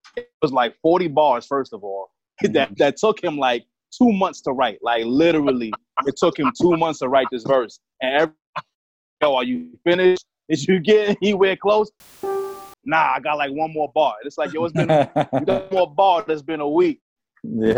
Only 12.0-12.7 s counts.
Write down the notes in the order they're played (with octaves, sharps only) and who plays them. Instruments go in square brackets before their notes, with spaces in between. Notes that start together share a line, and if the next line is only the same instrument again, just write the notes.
[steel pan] G4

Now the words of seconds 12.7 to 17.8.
Nah, I got like one more bar. It's like, yo, it's been you one more bar that's been a week. Yeah.